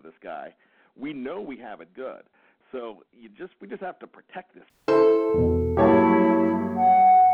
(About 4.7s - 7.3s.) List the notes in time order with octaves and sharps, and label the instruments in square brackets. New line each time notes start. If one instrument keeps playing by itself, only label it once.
[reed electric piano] E4 C5 [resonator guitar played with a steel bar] A4
[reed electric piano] E2 B2
[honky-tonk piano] G2 C#5 A5 [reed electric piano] F#3 A#3 G4 [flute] E4
[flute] F#5